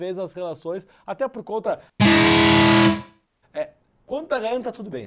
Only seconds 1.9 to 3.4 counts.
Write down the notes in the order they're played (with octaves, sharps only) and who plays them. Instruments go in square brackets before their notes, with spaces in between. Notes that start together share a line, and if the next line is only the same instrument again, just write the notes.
[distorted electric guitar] G#3 E4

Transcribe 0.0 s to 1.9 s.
vezes as relações, até por conta.